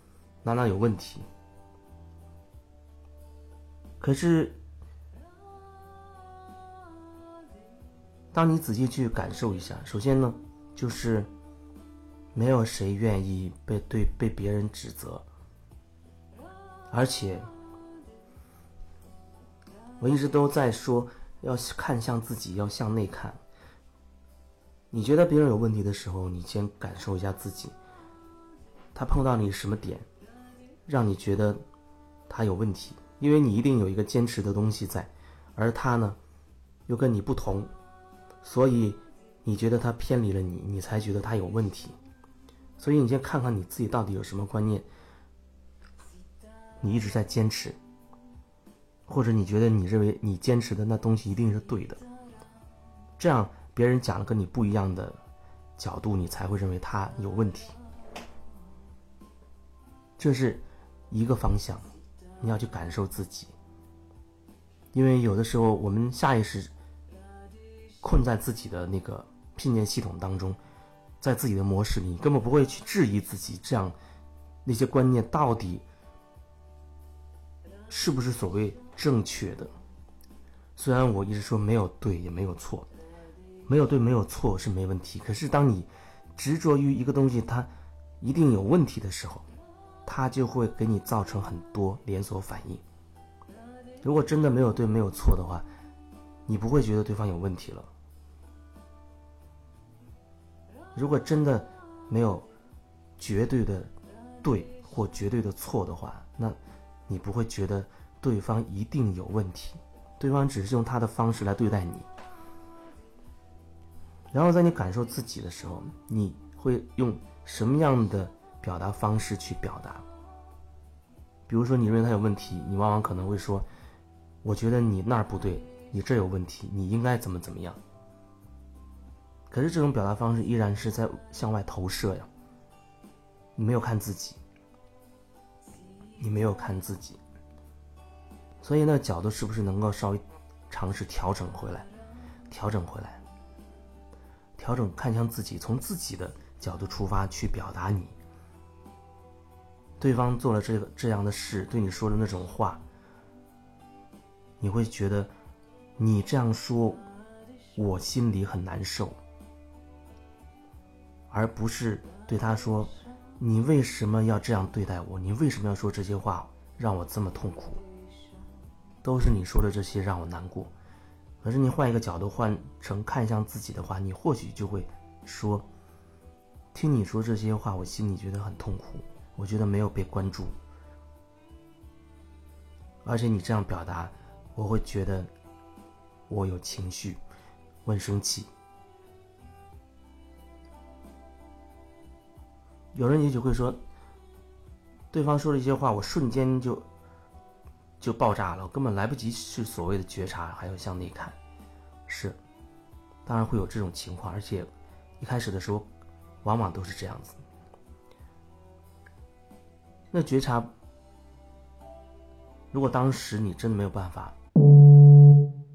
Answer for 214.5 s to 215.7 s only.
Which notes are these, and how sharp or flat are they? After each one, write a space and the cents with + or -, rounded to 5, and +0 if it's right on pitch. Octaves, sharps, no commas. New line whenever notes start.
D3 -30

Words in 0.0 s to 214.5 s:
哪哪有问题。可是，当你仔细去感受一下，首先呢，就是没有谁愿意被对被别人指责，而且我一直都在说要看向自己，要向内看。你觉得别人有问题的时候，你先感受一下自己，他碰到你什么点，让你觉得他有问题。因为你一定有一个坚持的东西在，而他呢，又跟你不同，所以你觉得他偏离了你，你才觉得他有问题。所以你先看看你自己到底有什么观念，你一直在坚持，或者你觉得你认为你坚持的那东西一定是对的，这样别人讲了跟你不一样的角度，你才会认为他有问题。这是一个方向。你要去感受自己，因为有的时候我们下意识困在自己的那个信念系统当中，在自己的模式里，根本不会去质疑自己这样那些观念到底是不是所谓正确的。虽然我一直说没有对也没有错，没有对没有错是没问题，可是当你执着于一个东西它一定有问题的时候。他就会给你造成很多连锁反应。如果真的没有对没有错的话，你不会觉得对方有问题了。如果真的没有绝对的对或绝对的错的话，那你不会觉得对方一定有问题。对方只是用他的方式来对待你。然后在你感受自己的时候，你会用什么样的？表达方式去表达，比如说你认为他有问题，你往往可能会说：“我觉得你那儿不对，你这有问题，你应该怎么怎么样。”可是这种表达方式依然是在向外投射呀，你没有看自己，你没有看自己，所以那角度是不是能够稍微尝试调整回来，调整回来，调整看向自己，从自己的角度出发去表达你。对方做了这个这样的事，对你说的那种话，你会觉得你这样说，我心里很难受，而不是对他说：“你为什么要这样对待我？你为什么要说这些话，让我这么痛苦？都是你说的这些让我难过。”可是你换一个角度，换成看向自己的话，你或许就会说：“听你说这些话，我心里觉得很痛苦，我觉得没有被关注。”而且你这样表达，我会觉得我有情绪，我很生气。有人也许会说，对方说了一些话，我瞬间就就爆炸了，我根本来不及去所谓的觉察，还要向内看。是，当然会有这种情况，而且一开始的时候，往往都是这样子。那觉察。如果当时你真的没有办法